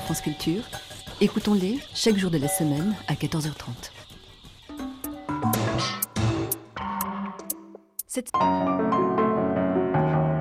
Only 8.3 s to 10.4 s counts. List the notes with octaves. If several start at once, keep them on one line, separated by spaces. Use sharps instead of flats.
C6
F#2 A#5
F#2
D6
A3
C6
F#3
A3 C6
F#2
F#2
F#3
D#2
D#2